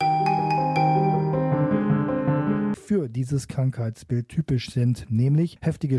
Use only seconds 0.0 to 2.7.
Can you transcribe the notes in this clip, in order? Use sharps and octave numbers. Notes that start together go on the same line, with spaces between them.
D#3 G5
G3
G#5
D#3
G#5
C4
D#3 G5
G3
D#3
C4
D3
G#3
D3
C4
D3
G#3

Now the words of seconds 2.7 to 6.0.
für dieses Krankheitsbild typisch sind, nämlich heftige